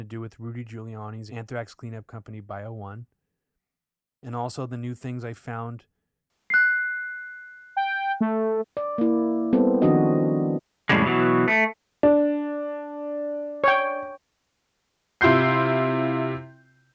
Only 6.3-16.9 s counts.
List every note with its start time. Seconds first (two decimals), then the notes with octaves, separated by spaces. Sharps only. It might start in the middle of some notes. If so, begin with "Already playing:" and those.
6.50 F#6 C7
7.77 G5
8.21 A3
8.77 D5
8.98 A#3 E4
9.53 G3 B3 C4 A4
9.82 D#3 F3 D4 F#4 D#5
10.89 F2 A2 C#3 G3 G#3
11.05 B2 E3 F#3
11.48 A3
12.03 D4
13.64 C#5 G5
15.21 C3 E4 F4 C6 G6 C7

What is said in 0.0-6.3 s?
to do with Rudy Giuliani's anthrax cleanup company, BioOne, and also the new things I found